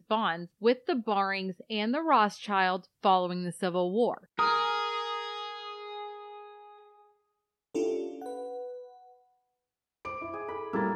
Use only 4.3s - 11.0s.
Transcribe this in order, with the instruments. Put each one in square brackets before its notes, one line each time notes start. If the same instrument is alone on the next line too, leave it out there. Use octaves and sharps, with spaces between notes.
[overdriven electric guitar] G#4 [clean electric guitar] A#4 [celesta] D#6
[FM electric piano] C#4 D4 E4 F4 G4 A4
B4 F#5
[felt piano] C5 D6 D7
E4
[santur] G#4
[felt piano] A4 [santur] B5
[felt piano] A2 G3 A6 [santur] A#3 E4 A4